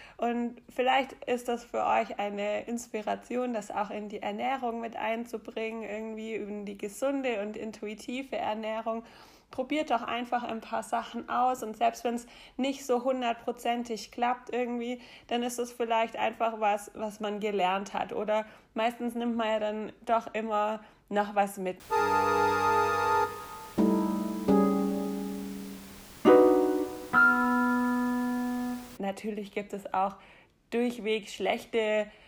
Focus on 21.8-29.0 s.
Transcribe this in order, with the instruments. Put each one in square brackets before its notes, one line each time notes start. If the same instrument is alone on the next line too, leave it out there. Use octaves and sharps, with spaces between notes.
[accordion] G2 G#4 A#4 A5 D#6
[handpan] G3 A3 D#4 E4
G3 C#4 G#4
[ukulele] D4 D#4 F#4 B4
[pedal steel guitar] B3 E6 F6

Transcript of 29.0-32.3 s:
Natürlich gibt es auch durchweg schlechte